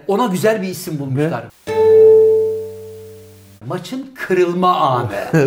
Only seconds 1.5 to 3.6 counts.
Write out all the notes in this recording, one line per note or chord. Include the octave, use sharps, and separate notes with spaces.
G2 A4